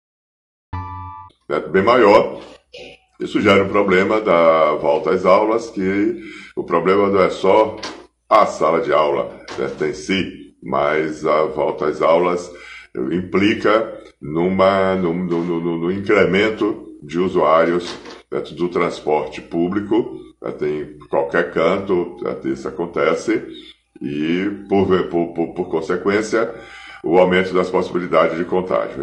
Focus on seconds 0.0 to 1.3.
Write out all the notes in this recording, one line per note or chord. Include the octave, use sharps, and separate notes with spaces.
F#2 A5 B5 D6